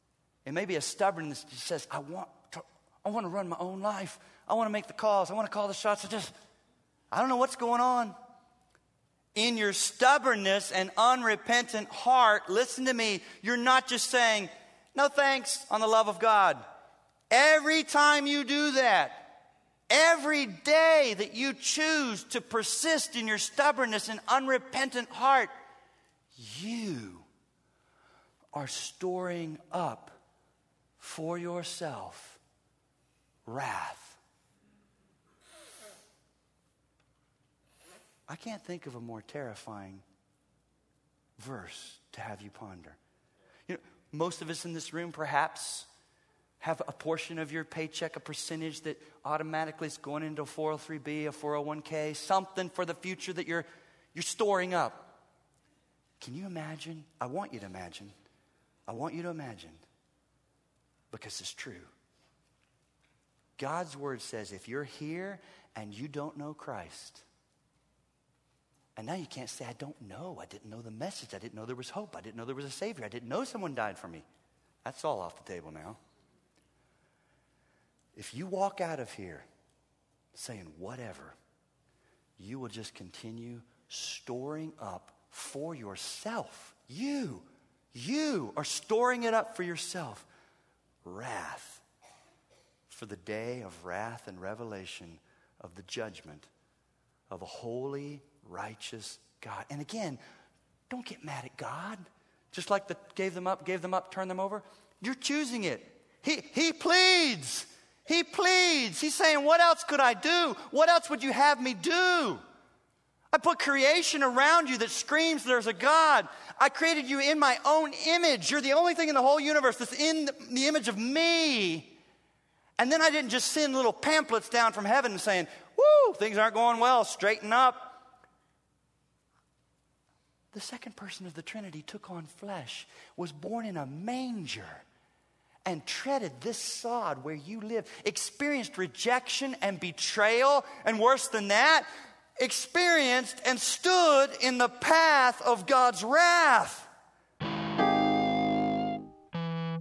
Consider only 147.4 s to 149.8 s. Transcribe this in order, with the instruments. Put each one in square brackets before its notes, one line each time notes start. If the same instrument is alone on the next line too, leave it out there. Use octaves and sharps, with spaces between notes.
[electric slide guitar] D#3 G#3 E4
[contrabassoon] G#1 [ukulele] D#4 G4 G#4 [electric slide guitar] F5
[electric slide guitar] E3